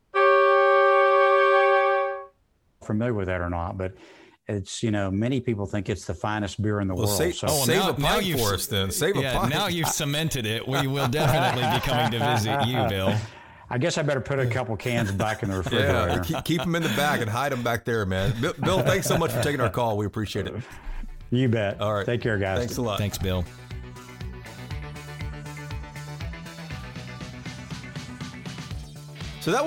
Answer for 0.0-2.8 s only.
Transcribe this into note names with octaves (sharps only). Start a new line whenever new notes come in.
G4 C#5